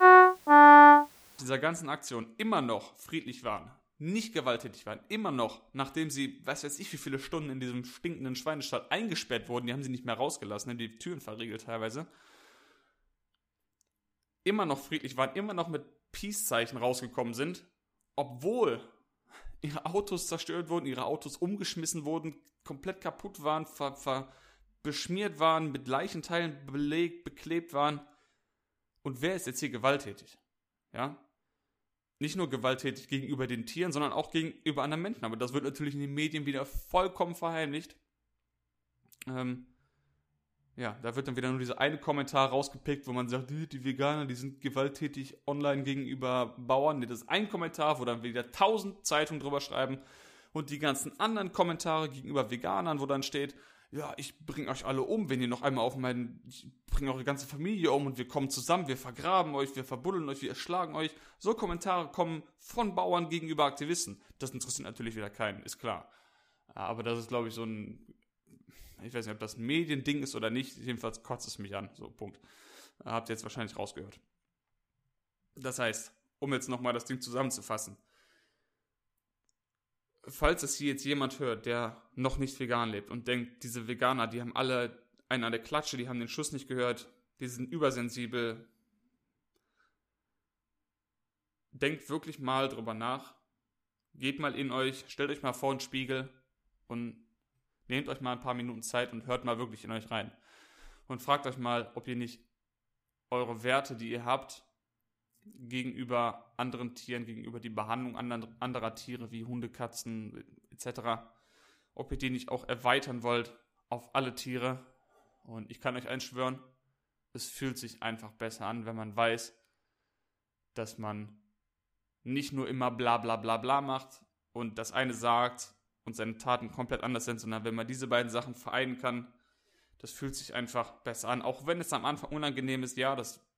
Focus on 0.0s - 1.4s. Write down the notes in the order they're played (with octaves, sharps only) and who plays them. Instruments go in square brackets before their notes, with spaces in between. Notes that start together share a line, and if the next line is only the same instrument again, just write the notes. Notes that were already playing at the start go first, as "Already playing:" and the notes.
Already playing: [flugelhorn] F#4
D4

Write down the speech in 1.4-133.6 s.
dieser ganzen Aktion immer noch friedlich waren. Nicht gewalttätig waren. Immer noch, nachdem sie, was weiß ich, wie viele Stunden in diesem stinkenden Schweinestall eingesperrt wurden, die haben sie nicht mehr rausgelassen, die Türen verriegelt teilweise. Immer noch friedlich waren, immer noch mit Peace-Zeichen rausgekommen sind, obwohl ihre Autos zerstört wurden, ihre Autos umgeschmissen wurden, komplett kaputt waren, ver, ver, beschmiert waren, mit Leichenteilen belegt, beklebt waren. Und wer ist jetzt hier gewalttätig? Ja? Nicht nur gewalttätig gegenüber den Tieren, sondern auch gegenüber anderen Menschen. Aber das wird natürlich in den Medien wieder vollkommen verheimlicht. Ähm, ja, da wird dann wieder nur dieser eine Kommentar rausgepickt, wo man sagt, die Veganer, die sind gewalttätig online gegenüber Bauern. Das ist ein Kommentar, wo dann wieder tausend Zeitungen drüber schreiben. Und die ganzen anderen Kommentare gegenüber Veganern, wo dann steht, ja, ich bring euch alle um, wenn ihr noch einmal auf meinen, ich bring eure ganze Familie um und wir kommen zusammen, wir vergraben euch, wir verbuddeln euch, wir erschlagen euch. So Kommentare kommen von Bauern gegenüber Aktivisten. Das interessiert natürlich wieder keinen, ist klar. Aber das ist, glaube ich, so ein ich weiß nicht, ob das ein Mediending ist oder nicht, jedenfalls kotzt es mich an, so, Punkt. Habt ihr jetzt wahrscheinlich rausgehört. Das heißt, um jetzt nochmal das Ding zusammenzufassen. Falls es hier jetzt jemand hört, der noch nicht vegan lebt und denkt, diese Veganer, die haben alle einen an der Klatsche, die haben den Schuss nicht gehört, die sind übersensibel. Denkt wirklich mal drüber nach. Geht mal in euch, stellt euch mal vor einen Spiegel und Nehmt euch mal ein paar Minuten Zeit und hört mal wirklich in euch rein. Und fragt euch mal, ob ihr nicht eure Werte, die ihr habt, gegenüber anderen Tieren, gegenüber die Behandlung anderer Tiere wie Hunde, Katzen etc., ob ihr die nicht auch erweitern wollt auf alle Tiere. Und ich kann euch eins schwören, es fühlt sich einfach besser an, wenn man weiß, dass man nicht nur immer bla bla bla bla macht und das eine sagt und seine Taten komplett anders sind, sondern wenn man diese beiden Sachen vereinen kann, das fühlt sich einfach besser an. Auch wenn es am Anfang unangenehm ist, ja, das